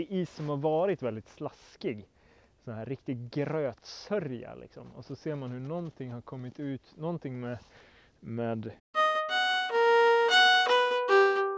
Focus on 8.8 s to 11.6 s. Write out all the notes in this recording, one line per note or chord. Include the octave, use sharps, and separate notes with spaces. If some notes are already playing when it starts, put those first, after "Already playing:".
D#5
F#5
A#4
F#5
B4
G4